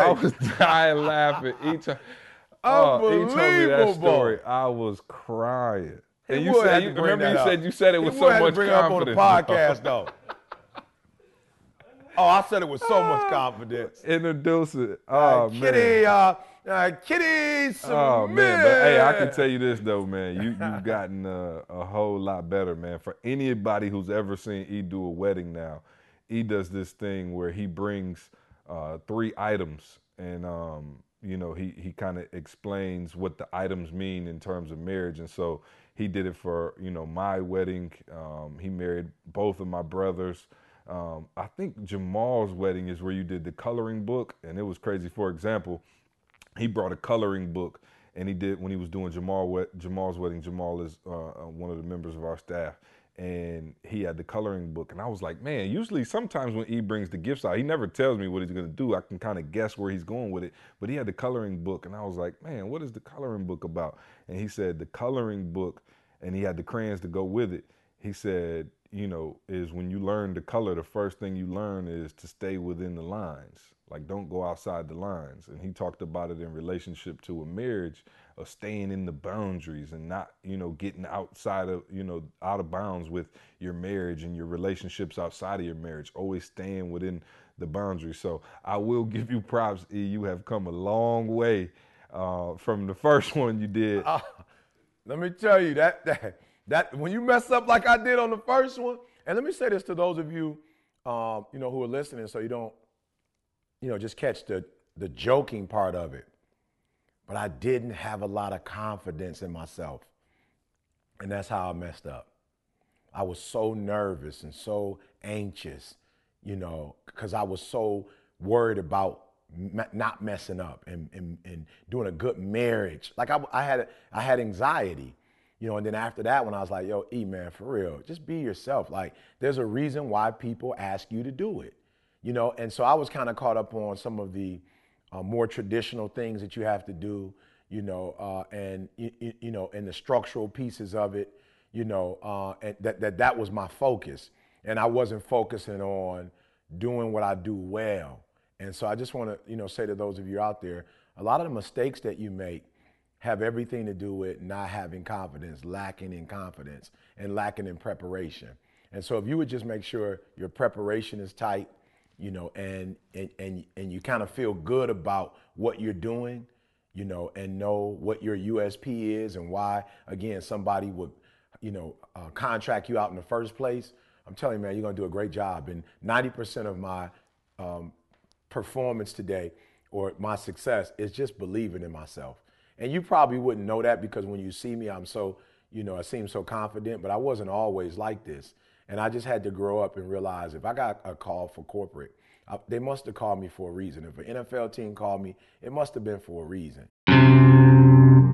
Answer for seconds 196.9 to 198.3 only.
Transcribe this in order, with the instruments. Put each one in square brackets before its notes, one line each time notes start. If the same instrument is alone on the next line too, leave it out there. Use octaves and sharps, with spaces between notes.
[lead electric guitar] F#2 C3